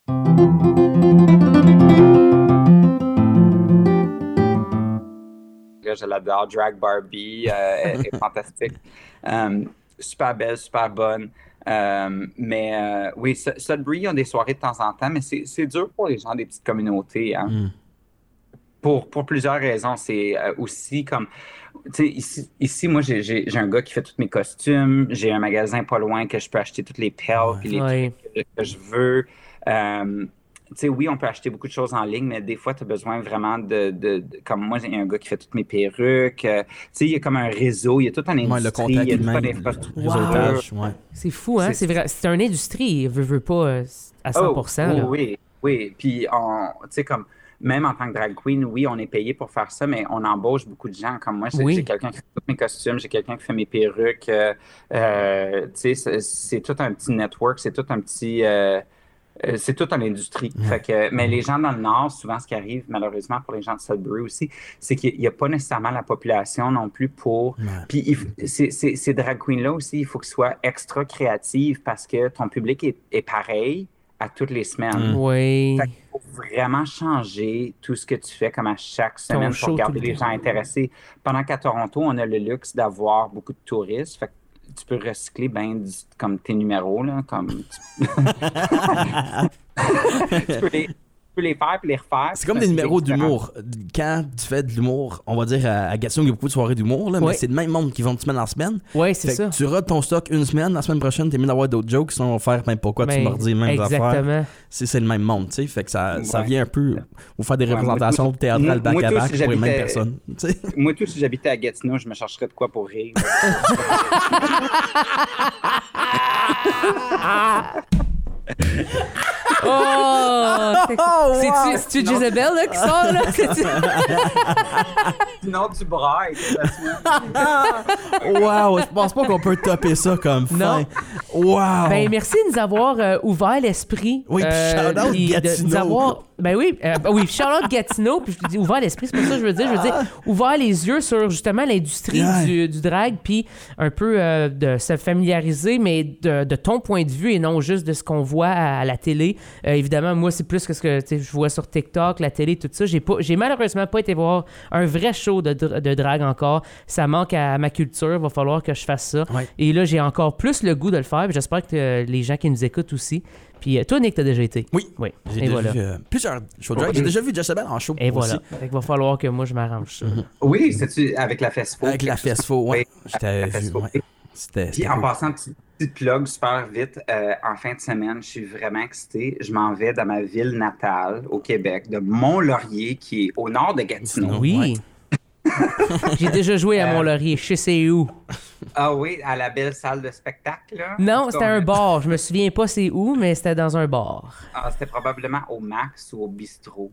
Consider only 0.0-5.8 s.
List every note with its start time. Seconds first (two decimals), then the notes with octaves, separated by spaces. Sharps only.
0.08 C3
0.25 E3 G4
0.38 F4
0.43 F2
0.60 C3 F4
0.77 C4 F4
0.94 F3
1.02 F4
1.11 F3
1.19 F4
1.28 F3 E4
1.41 D4
1.46 C4
1.54 D4
1.62 F3 E4
1.79 C3 F4
1.89 E4
1.97 C3 F4
2.14 C4
2.32 C3
2.49 C3
2.66 F3
2.83 C4
3.00 C4
3.17 A2
3.35 F3
3.52 A2
3.69 F3
3.85 D4 G4
4.03 D4
4.21 D4
4.37 A2 G4
4.54 G3
4.72 A2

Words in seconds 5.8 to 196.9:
Là, je l'adore. Drag Barbie. euh, elle est fantastique. Euh, super belle, super bonne. Euh, mais euh, oui, Su- Sudbury, il y a des soirées de temps en temps, mais c'est dur pour les gens des petites communautés. hein. Mm. Pour, pour plusieurs raisons. C'est euh, aussi comme. Ici, ici, moi, j'ai- j'ai j'ai un gars qui fait tous mes costumes. J'ai un magasin pas loin que je peux acheter toutes les perles puis les Ouais. trucs que, que je veux. Euh, tu sais, oui, on peut acheter beaucoup de choses en ligne, mais des fois, tu as besoin vraiment de, de, de- Comme moi, j'ai un gars qui fait toutes mes perruques. euh, tu sais, il y a comme un réseau, il y a tout un industrie, Ouais, le contact il y a une le infrastructure. ouais. C'est fou, hein? C'est- C'est vrai. C'est une industrie, veut, veut pas euh, à 100%. Oh, là. oui, oui. Puis, on- tu sais, comme, même en tant que drag queen, oui, on est payé pour faire ça, mais on embauche beaucoup de gens. Comme moi, j'ai Oui. quelqu'un qui fait tous mes costumes, j'ai quelqu'un qui fait mes perruques. euh, euh, c'est- tout un petit network, c'est tout un petit. euh, c'est toute une industrie. Fait que, mais les gens dans le Nord, souvent, ce qui arrive, malheureusement, pour les gens de Sudbury aussi, c'est qu'il n'y a pas nécessairement la population non plus pour. Ouais. Puis, ces- drag queens-là aussi, il faut qu'ils soient extra créatifs parce que ton public est, est pareil à toutes les semaines. Oui. Fait qu'il faut vraiment changer tout ce que tu fais comme à chaque semaine pour garder le les temps. gens intéressés. Pendant qu'à Toronto, on a le luxe d'avoir beaucoup de touristes. Fait que tu peux recycler ben du- comme tes numéros, là, comme tu, tu peux les, peux les faire puis les refaire. C'est comme des numéros d'humour. Quand tu fais de l'humour, on va dire à, à Gatineau, il y a beaucoup de soirées d'humour, là, mais c'est le même monde qui vont de semaine en semaine. Oui, c'est ça. tu rodes ton stock une semaine, la semaine prochaine, t'es mis d'avoir d'autres jokes, sinon on va faire ben, pourquoi tu Ben, m'as redit les mêmes affaires? Exactement. C'est c'est le même monde, tu sais. Fait que ça, ça vient un peu. Vous faire des Ouais, moi, représentations théâtrales moi- moi, tout, back-à-back si pour les mêmes personnes. tu sais. Moi, tout, si j'habitais à Gatineau, je me chercherais de quoi pour rire. Oh! c'est- C'est-tu c'est-tu Non. Jezebel là, qui sort là? C'est-tu- Sinon, tu brailles. Wow, je pense pas qu'on peut topper ça comme fin. Non. Wow. Ben, merci de nous avoir euh, ouvert l'esprit. Oui, puis euh, shout-out puis de- Gatineau. nous avoir- ben oui, euh, ben oui, shout-out Gatineau, puis je te dis ouvert l'esprit, c'est pas ça que je veux dire. Je veux dire, ouvert les yeux sur justement l'industrie Yeah. du, du drag, puis un peu euh, de se familiariser, mais de, de ton point de vue et non juste de ce qu'on voit à, à la télé. Euh, évidemment, moi, c'est plus que ce que je vois sur TikTok, la télé, tout ça. J'ai pas, j'ai malheureusement pas été voir un vrai show de, dra- de drag encore. Ça manque à ma culture, va falloir que je fasse ça. Ouais. Et là, j'ai encore plus le goût de le faire. J'espère que euh, les gens qui nous écoutent aussi. Puis euh, toi, Nick, t'as déjà été. Oui. Oui. J'ai Et déjà voilà. vu euh, plusieurs shows de drag. J'ai déjà vu Jezebel en show Et aussi. voilà. Fait qu'il va falloir que moi, je m'arrange ça. Oui, c'est-tu avec la FESFO? Avec la FESFO, ouais. Oui, vu, ouais. C'était. Puis en cool. passant, petite, petite plug super vite, euh, en fin de semaine, je suis vraiment excité. Je m'en vais dans ma ville natale, au Québec, de Mont-Laurier, qui est au nord de Gatineau. Oui. Ouais. j'ai déjà joué à Euh, Mont-Laurier. Je sais où. Ah oui, à la belle salle de spectacle. Là. Non, c'était un bar. Je me souviens pas c'est où, mais c'était dans un bar. Ah, c'était probablement au Max ou au Bistrot.